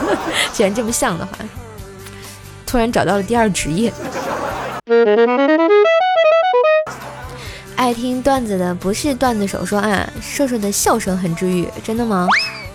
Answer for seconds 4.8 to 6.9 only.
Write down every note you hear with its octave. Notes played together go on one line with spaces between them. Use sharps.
A#3
G#3
A#3
B3
C#4
D#4
E4
G#4
E5
F#5
E5
D#5
E5
F#5
B4
D#5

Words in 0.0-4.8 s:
既然这么像的话，突然找到了第二职业。